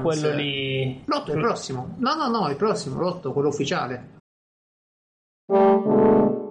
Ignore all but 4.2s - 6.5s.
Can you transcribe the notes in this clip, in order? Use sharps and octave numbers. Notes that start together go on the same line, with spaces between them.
G3 A3
B2 D3 G#3 A3